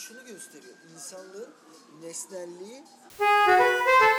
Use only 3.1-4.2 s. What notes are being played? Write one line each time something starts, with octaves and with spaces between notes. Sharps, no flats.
G#4
F#4
B4
C5
A4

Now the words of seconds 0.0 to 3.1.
şunu gösteriyor. İnsanlığın nesnelliği